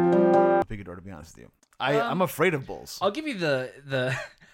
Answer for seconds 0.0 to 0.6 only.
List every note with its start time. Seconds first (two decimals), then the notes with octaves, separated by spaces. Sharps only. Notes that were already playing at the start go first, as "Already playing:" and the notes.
Already playing: F3 C4
0.12 G3
0.33 G3